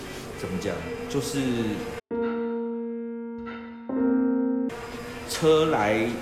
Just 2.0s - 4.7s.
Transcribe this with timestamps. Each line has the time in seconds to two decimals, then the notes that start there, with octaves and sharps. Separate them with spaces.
2.11 A#3
3.89 C4
3.96 A#3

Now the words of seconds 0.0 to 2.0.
怎么讲，就是